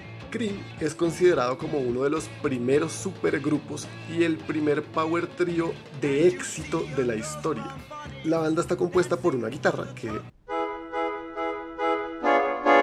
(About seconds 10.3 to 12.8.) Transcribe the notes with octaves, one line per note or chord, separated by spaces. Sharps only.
E4 G#4 B4
E4 G#4 B4
E4 G#4 B4
E4 G#4 B4
B3 D4 F4 G#4 C#5
B3 D4 F4 G#4 C#5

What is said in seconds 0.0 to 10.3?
Cream es considerado como uno de los primeros supergrupos y el primer power trio de éxito de la historia. La banda está compuesta por una guitarra, que